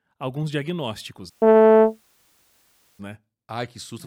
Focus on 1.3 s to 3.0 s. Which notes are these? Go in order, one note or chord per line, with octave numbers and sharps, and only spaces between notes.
A3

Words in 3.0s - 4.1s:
né? Ai, que susto.